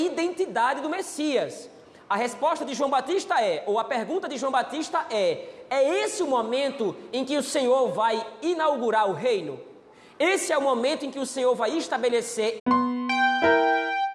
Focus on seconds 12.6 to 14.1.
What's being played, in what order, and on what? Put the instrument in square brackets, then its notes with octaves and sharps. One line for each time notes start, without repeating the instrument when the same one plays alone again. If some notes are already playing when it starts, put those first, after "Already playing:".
[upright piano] B3 C6
[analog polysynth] G5
[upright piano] E4 A#4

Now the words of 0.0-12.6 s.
identidade do Messias. A resposta de João Batista é, ou a pergunta de João Batista é: é esse o momento em que o Senhor vai inaugurar o reino? Esse é o momento em que o Senhor vai estabelecer